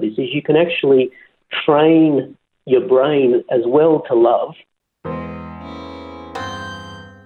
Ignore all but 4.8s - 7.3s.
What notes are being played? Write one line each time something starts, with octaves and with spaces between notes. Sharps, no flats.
E2 G#3 C5
A#3 C#4 E4
G2 C#3 B3 C4 G6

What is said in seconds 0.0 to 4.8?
this is you can actually train your brain as well to love